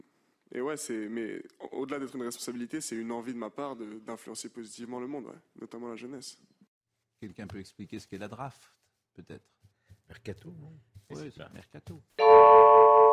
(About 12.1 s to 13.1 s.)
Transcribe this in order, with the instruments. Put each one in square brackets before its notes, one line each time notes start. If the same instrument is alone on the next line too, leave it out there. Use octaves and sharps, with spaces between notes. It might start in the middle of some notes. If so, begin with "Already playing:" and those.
[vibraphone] A4 D5 F5 A5 B5 C#6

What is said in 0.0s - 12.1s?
et ouais, c'est, mais au-delà d'être une responsabilité, c'est une envie de ma part d'influencer positivement le monde, notamment la jeunesse. Quelqu'un peut expliquer ce qu'est la draft, peut-être? Mercato, non? Oui, c'est mercato.